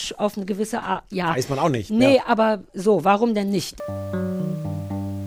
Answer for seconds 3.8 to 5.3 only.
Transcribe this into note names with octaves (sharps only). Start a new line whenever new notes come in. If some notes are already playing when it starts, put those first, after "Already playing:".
Already playing: D5
G2
F#3
D#3
G2
G2